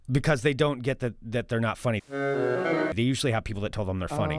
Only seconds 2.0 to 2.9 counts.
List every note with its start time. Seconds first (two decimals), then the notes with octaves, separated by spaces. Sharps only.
2.10 C#3
2.34 B2
2.56 F#3
2.64 E3
2.73 D#3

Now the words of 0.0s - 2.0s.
because they don't get that that they're not funny.